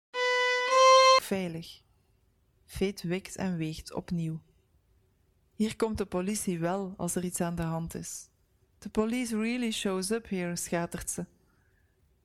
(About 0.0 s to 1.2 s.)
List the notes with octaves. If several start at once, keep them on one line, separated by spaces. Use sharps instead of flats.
B4
C5